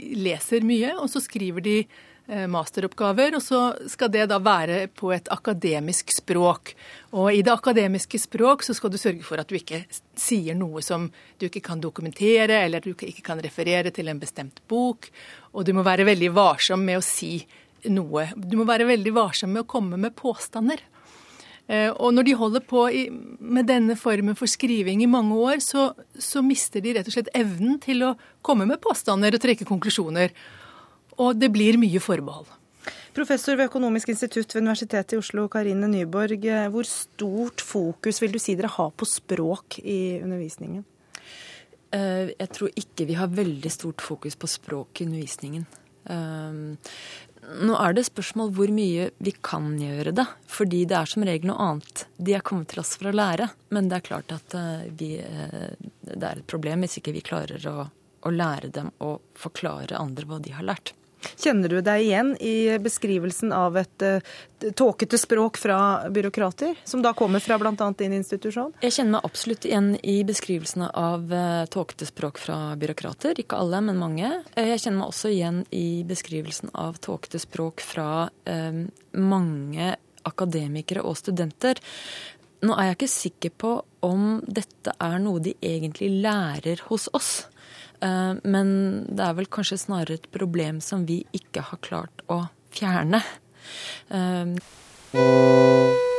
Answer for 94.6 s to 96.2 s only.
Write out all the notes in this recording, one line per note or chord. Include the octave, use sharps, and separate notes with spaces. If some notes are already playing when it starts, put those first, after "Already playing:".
C3 B4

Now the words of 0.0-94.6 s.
leser mye, og så skriver de eh, masteroppgaver, og så skal det da være på et akademisk språk. Og i det akademiske språk så skal du sørge for at du ikke sier noe som du ikke kan dokumentere, eller du ikke kan referere til en bestemt bok. Og du må være veldig varsom med å si noe. Du må være veldig varsom med å komme med påstander. Eh, og når de holder på med denne formen for skriving i mange år, så, så, mister de rett og slett evnen til å komme med påstander og trekke konklusjoner. Og det blir mye forbehold. Professor ved Økonomisk institutt ved Universitetet i Oslo, Karine Nyborg. Eh, hvor stort fokus vil du si dere har på språk i undervisningen? Eh, jeg tror ikke vi har veldig stort fokus på språk i undervisningen. Nå er det spørsmål hvor mye vi kan gjøre det. Fordi det er som regel noe annet de er kommet til oss for å lære. Men det er klart at eh, vi, eh, det er et problem hvis ikke vi klarer å, å lære dem å forklare andre hva de har lært. Kjenner du deg igjen i beskrivelsen av et uh, tåkete språk fra byråkrater, som da kommer fra bl.a. din institusjon? Jeg kjenner meg absolutt igjen i beskrivelsene av uh, tåkete språk fra byråkrater. Ikke alle, men mange. Uh, jeg kjenner meg også igjen i beskrivelsen av tåkete språk fra eh, mange akademikere og studenter. Nå er jeg ikke sikker på om dette er noe de egentlig lærer hos oss. Eh, men det er vel kanskje snarere et problem som vi ikke har klart å fjerne. Eh,